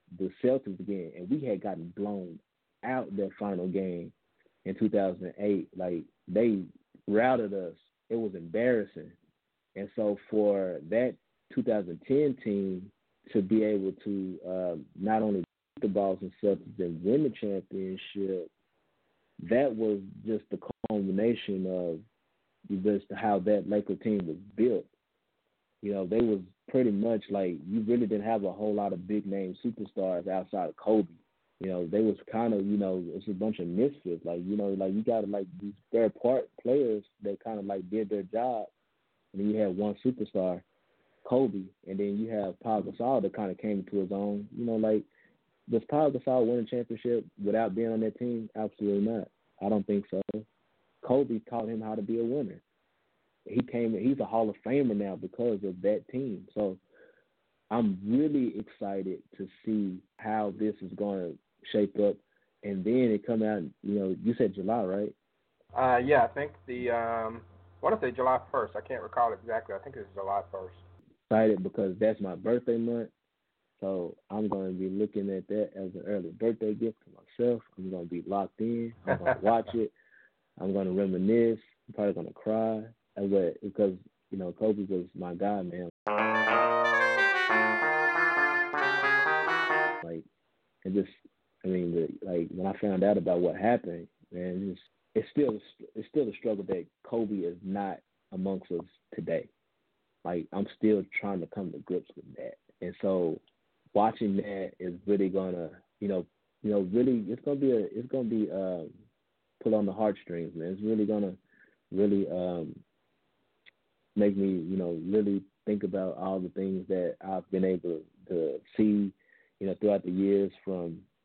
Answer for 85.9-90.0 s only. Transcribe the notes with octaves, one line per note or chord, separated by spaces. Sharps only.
G#2
A2 C#5
D5
A2
A#2 D#5
D#5
D5
C#5
C5
G4
F#4
A2 F4
D#3
E3
D3
D3
F#4
C#3 G4
C#3 G#4
D#3 G4
E3 F#4
D#3 F4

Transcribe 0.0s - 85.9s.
the Celtics again, and we had gotten blown out that final game in 2008. Like they routed us. It was embarrassing. And so for that 2010 team to be able to uh, not only beat the Boston Celtics and win the championship, that was just the culmination of just how that Laker team was built. You know, they was pretty much like you really didn't have a whole lot of big name superstars outside of Kobe. You know, they was kind of you know it's a bunch of misfits. Like you know, like you got like these spare part players that kind of like did their job, and you had one superstar, Kobe, and then you have Paul Gasol that kind of came into his own. You know, like does Paul Gasol win a championship without being on that team? Absolutely not. I don't think so. Kobe taught him how to be a winner he came he's a Hall of Famer now because of that team. So I'm really excited to see how this is going to shape up. And then it come out, you know, you said July, right? Uh, yeah, I think the um, I want to say July 1st. I can't recall exactly. I think it's July 1st. Excited because that's my birthday month. So I'm going to be looking at that as an early birthday gift to myself. I'm going to be locked in. I'm going to watch it. I'm going to reminisce. I'm probably going to cry but because you know, Kobe was my guy, man.